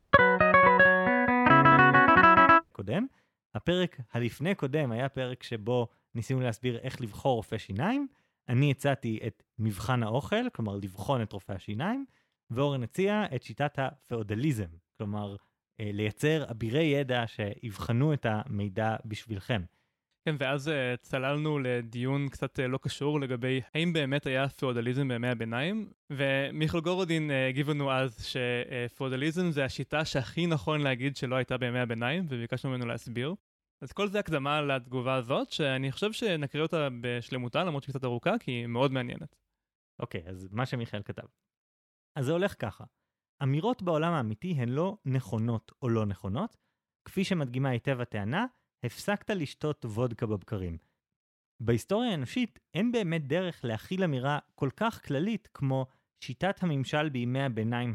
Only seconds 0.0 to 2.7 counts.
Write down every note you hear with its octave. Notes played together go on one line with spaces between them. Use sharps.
C#5
F#3 B4
F#3 D#5
C#5
F#3 B4
C#5
F#3
B3
B3
D#4
C#3 E4
E4
B3
F#4
C#4 F#4
E4
F#3 F#4
E4
C#4 E4
E4